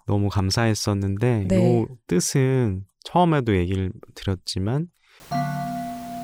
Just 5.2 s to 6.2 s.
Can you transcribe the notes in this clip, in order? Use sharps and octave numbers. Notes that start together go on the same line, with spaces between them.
D3 F#3 B3 F5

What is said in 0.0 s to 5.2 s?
너무 감사했었는데 네. 요 뜻은 처음에도 얘기를 드렸지만